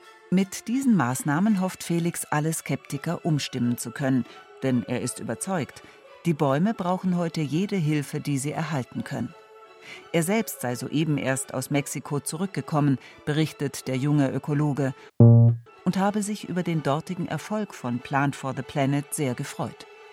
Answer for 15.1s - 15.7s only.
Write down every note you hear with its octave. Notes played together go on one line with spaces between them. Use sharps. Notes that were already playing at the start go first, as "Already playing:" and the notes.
A#2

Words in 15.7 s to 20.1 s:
und habe sich über den dortigen Erfolg von Plant for the Planet sehr gefreut.